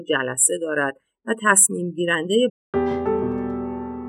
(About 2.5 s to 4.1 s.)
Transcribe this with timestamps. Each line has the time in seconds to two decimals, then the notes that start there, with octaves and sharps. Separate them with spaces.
2.74 E2 G4
2.90 E2
3.06 G3 A4
3.22 B2